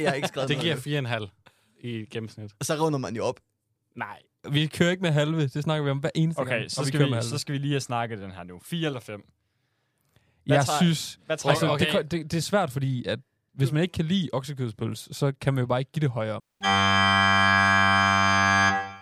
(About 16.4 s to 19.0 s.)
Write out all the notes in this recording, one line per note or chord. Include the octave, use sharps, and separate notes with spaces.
G2 G4 G6 G#6